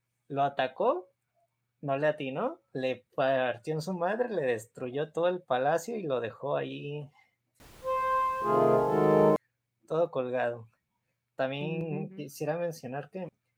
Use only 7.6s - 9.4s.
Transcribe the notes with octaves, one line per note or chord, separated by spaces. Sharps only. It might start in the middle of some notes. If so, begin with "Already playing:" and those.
C5
C3 D#3 F3 A3 F4 G#4
D#3 F#3 G#3 A4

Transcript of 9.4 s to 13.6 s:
todo colgado. También quisiera mencionar que